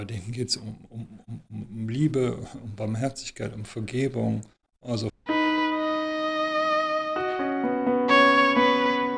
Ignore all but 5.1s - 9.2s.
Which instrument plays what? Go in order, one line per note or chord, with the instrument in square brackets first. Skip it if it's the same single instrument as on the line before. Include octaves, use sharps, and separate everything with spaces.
[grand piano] D#4 [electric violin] B4
[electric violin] D#5
[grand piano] F#4
C#4
B3
B3
[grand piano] C#4 [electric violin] C#5
[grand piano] B3 [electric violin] B4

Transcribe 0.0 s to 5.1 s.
denen geht es um, um, um, um Liebe, um Barmherzigkeit, um Vergebung, also